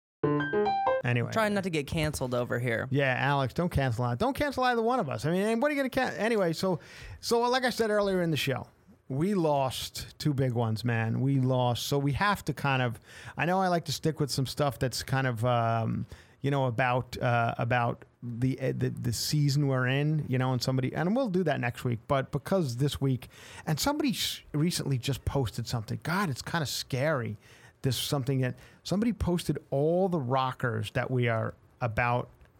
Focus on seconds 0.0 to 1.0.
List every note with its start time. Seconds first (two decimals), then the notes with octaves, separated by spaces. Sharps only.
0.23 D3
0.40 G6
0.53 G#3
0.65 G5
0.86 C5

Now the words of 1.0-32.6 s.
Anyway. Trying not to get canceled over here. Yeah, Alex, don't cancel out. Don't cancel either one of us. I mean, what are you going to cancel? Anyway, so, so like I said earlier in the show, we lost two big ones, man. We lost. So we have to kind of, I know I like to stick with some stuff that's kind of, um, you know, about, uh, about the, uh, the, the season we're in, you know, and somebody, and we'll do that next week. But because this week, and somebody recently just posted something, God, it's kind of scary. This something that somebody posted all the rockers that we are about